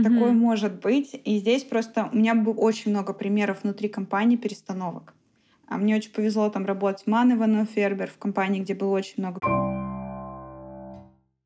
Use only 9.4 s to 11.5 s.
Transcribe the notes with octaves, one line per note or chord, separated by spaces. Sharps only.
C2 D5 G5 C6 D7